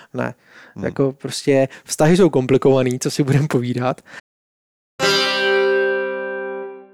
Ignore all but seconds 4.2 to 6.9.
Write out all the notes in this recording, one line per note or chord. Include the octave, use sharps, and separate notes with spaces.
G3 C4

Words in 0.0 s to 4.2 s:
Ne. Hmm. Jako prostě vztahy jsou komplikovaný, co si budeme povídat